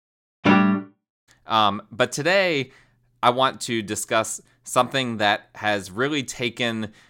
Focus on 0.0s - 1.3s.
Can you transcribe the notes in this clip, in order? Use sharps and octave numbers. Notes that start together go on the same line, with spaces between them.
A2 G3 D4 G4